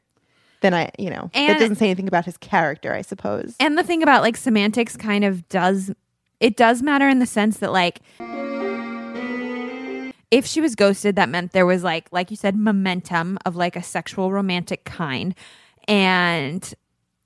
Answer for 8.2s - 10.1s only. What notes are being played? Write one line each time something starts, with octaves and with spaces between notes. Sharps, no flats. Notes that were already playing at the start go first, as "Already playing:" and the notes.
Already playing: A#3 F4
C#4
G4
B3 A#4
A#4
A4
C4
G4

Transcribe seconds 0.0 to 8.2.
then I, you know, And- it doesn't say anything about his character, I suppose. And the thing about like semantics kind of does it does matter in the sense that like